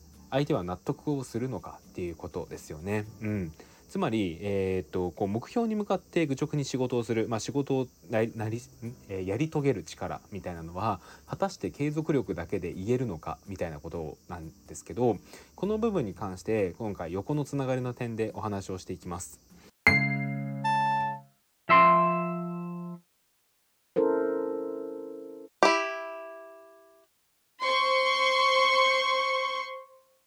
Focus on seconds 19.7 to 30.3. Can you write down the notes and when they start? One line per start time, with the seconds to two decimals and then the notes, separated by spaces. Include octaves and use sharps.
19.87 C#3 G#3 C7
20.64 A5
21.69 F3 E5 C6
23.96 C#4 E4 A4 A#4 C5
25.63 E4 G4
27.63 C5 C6 C#6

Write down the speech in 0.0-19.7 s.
相手は納得をするのかっていうことですよね。うん、つまり、えー、っとこう目標に向かって愚直に仕事をする、まあ、仕事をなりなり、え、やり遂げる力みたいなのは果たして継続力だけで言えるのか？みたいなことなんですけどこの部分に関して今回横のつながりの点でお話をしていきます。